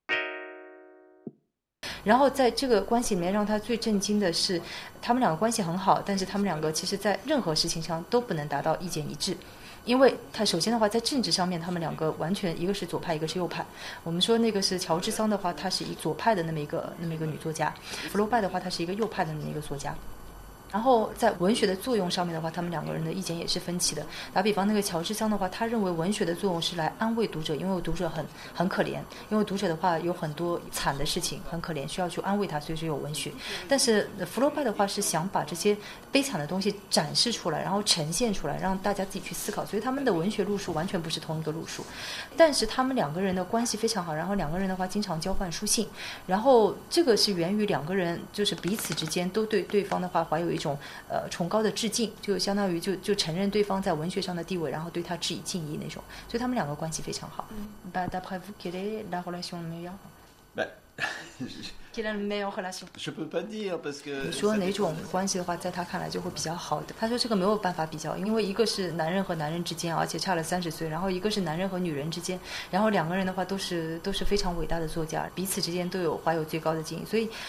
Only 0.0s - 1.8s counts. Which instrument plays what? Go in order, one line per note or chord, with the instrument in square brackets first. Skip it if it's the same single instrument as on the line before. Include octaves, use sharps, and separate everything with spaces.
[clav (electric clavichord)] D#4 F#4 A#4 C#5 D#5 E5